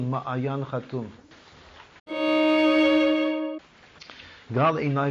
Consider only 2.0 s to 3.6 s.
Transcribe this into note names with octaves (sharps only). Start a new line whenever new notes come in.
D#4 C#5